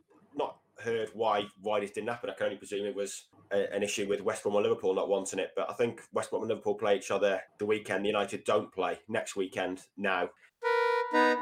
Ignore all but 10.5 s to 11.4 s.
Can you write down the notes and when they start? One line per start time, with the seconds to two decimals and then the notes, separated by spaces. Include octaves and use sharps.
10.64 A#4 B4
11.13 B3 D#4 B4 A#5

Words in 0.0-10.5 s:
not heard why why this didn't happen. I can only presume it was a, an issue with West Brom or Liverpool not wanting it. But I think West Brom and Liverpool play each other the weekend. The United don't play next weekend now.